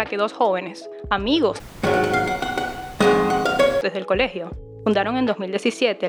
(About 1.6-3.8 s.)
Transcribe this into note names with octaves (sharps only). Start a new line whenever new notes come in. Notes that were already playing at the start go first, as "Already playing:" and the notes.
G#2 D#3 F#3 F#5
F#5
F#5
F5
F#5
F#5
F#5
F2 C3 D#3 G#3 F#5
F#5
F5
C#5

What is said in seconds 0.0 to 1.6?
la que dos jóvenes, amigos